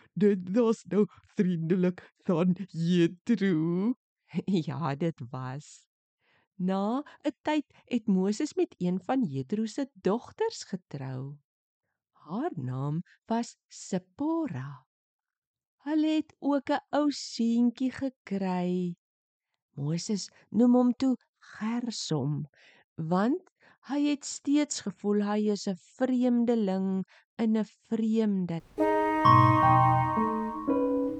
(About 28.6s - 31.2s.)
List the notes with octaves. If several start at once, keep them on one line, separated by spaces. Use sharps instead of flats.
D#4 G#4 D#5
G#2 B2 C6 C#6
F2 B2 G5
A3
C#4 D#4 B4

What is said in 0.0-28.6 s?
dit was nou vriendelik van Jethro. ja, dit was. Na 'n tyd het Moses met een van Jethro se dogters getrou. Haar naam was Sipora. Hulle het ook 'n ou seentjie gekry. Moses noem hom toe Gersom want hy het steeds gevoel hy is 'n vreemdeling in 'n vreemde